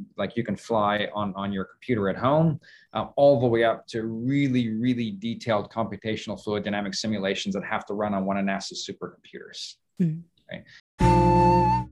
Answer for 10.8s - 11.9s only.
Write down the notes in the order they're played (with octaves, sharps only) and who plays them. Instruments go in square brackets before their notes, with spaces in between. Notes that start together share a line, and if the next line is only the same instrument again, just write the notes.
[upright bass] B1 [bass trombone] F3 [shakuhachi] A5